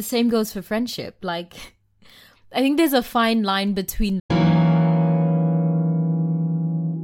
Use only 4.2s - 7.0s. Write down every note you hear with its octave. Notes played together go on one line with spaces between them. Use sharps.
D#3 E3 F#3 A#3 C#4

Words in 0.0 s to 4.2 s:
same goes for friendship. Like, I think there's a fine line between